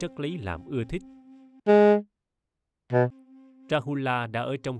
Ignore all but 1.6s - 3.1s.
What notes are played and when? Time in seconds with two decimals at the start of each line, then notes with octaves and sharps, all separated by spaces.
1.68 G#3
2.92 B2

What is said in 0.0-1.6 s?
rất lấy làm ưa thích.